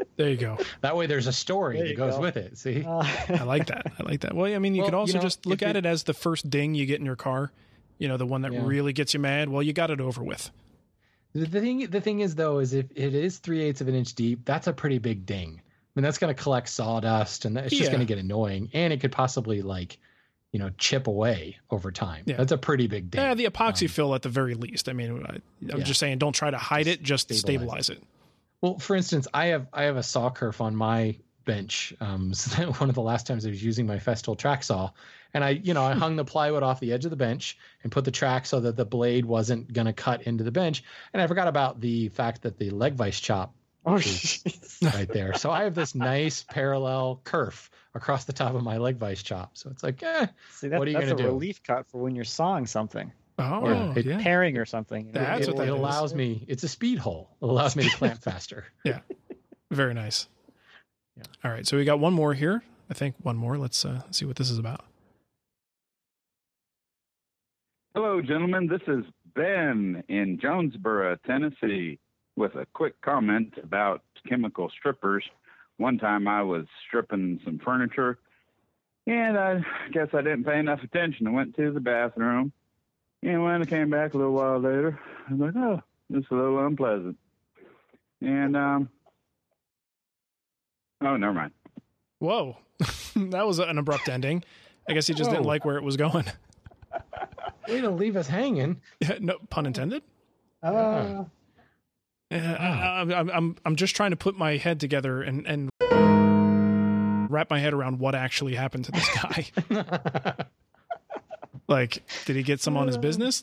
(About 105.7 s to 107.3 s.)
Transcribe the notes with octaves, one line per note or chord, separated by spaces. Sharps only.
B4
G#2 E3 G#3 A#4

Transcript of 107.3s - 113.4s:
wrap my head around what actually happened to this guy. like, did he get some on his business?